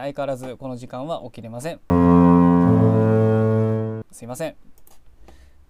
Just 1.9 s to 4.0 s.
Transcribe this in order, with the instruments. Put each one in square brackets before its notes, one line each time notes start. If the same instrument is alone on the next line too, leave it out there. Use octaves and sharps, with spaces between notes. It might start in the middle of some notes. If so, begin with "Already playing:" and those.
Already playing: [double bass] F2
A2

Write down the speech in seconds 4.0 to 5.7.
すいません。